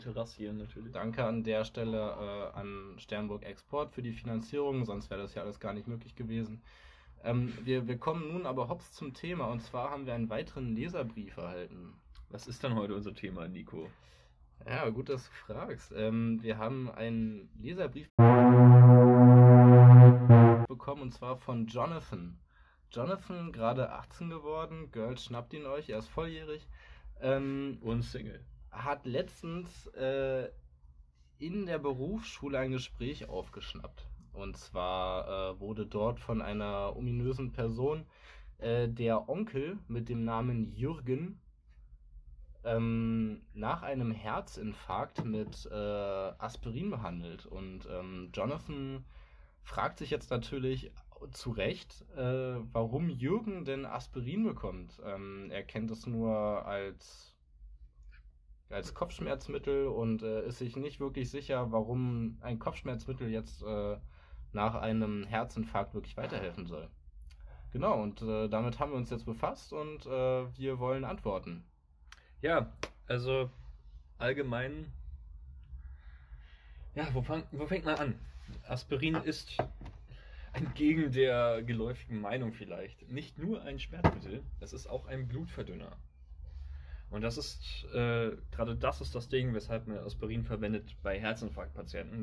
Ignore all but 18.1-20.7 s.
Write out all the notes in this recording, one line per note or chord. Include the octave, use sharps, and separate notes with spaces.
A#2
B2
A#2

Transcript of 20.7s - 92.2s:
bekommen und zwar von Jonathan. Jonathan, gerade 18 geworden, Girls schnappt ihn euch, er ist volljährig. Ähm, Und Single. hat letztens äh, in der Berufsschule ein Gespräch aufgeschnappt. Und zwar äh, wurde dort von einer ominösen Person äh, der Onkel mit dem Namen Jürgen ähm, nach einem Herzinfarkt mit äh, Aspirin behandelt. Und ähm, Jonathan fragt sich jetzt natürlich zu Recht, äh, warum Jürgen denn Aspirin bekommt. Ähm, er kennt es nur als, als Kopfschmerzmittel und äh, ist sich nicht wirklich sicher, warum ein Kopfschmerzmittel jetzt äh, nach einem Herzinfarkt wirklich weiterhelfen soll. Genau, und äh, damit haben wir uns jetzt befasst und äh, wir wollen antworten. Ja, also allgemein. Ja, wo, fang, wo fängt man an? Aspirin ist entgegen der geläufigen Meinung vielleicht nicht nur ein Schmerzmittel, es ist auch ein Blutverdünner. Und das ist, äh, gerade das ist das Ding, weshalb man Aspirin verwendet bei Herzinfarktpatienten.